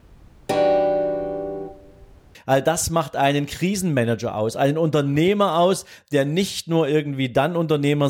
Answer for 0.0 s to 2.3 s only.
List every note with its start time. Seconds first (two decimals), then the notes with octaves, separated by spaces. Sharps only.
0.49 E3 G3 D4 D#4 F#4 G4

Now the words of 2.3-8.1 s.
All das macht einen Krisenmanager aus, einen Unternehmer aus, der nicht nur irgendwie dann Unternehmer